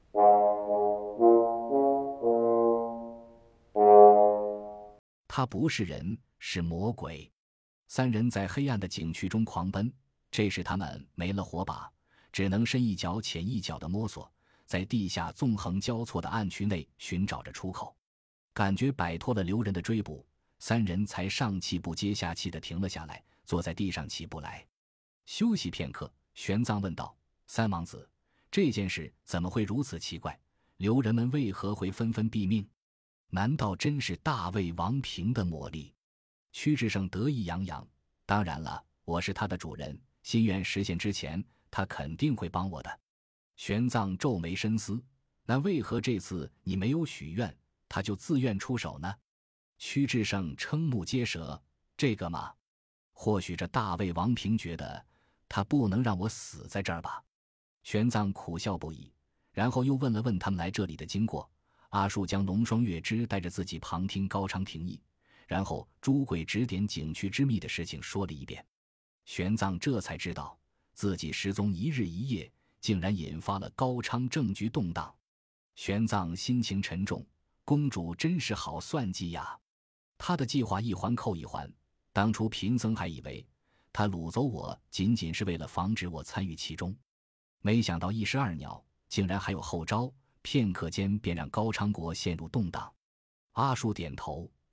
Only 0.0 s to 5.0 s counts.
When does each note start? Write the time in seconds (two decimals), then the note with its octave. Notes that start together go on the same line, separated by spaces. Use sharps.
0.16 G#2
0.67 G#2
1.19 A#2
1.70 C#3
2.23 A#2
3.76 G#2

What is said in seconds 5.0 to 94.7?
他不是人，是魔鬼。三人在黑暗的景区中狂奔，这时他们没了火把，只能深一脚浅一脚的摸索，在地下纵横交错的暗区内寻找着出口。感觉摆脱了刘人的追捕，三人才上气不接下气的停了下来，坐在地上起不来。休息片刻，玄奘问道：“三王子，这件事怎么会如此奇怪？”留人们为何会纷纷毙命？难道真是大魏王平的魔力？屈志胜得意洋洋。当然了，我是他的主人，心愿实现之前，他肯定会帮我的。玄奘皱眉深思：那为何这次你没有许愿，他就自愿出手呢？屈志胜瞠目结舌：这个嘛，或许这大魏王平觉得他不能让我死在这儿吧？玄奘苦笑不已。然后又问了问他们来这里的经过。阿树将龙双月枝带着自己旁听高昌廷议，然后朱贵指点景区之秘的事情说了一遍。玄奘这才知道自己失踪一日一夜，竟然引发了高昌政局动荡。玄奘心情沉重，公主真是好算计呀！他的计划一环扣一环。当初贫僧还以为他掳走我仅仅是为了防止我参与其中，没想到一石二鸟。竟然还有后招，片刻间便让高昌国陷入动荡。阿树点头，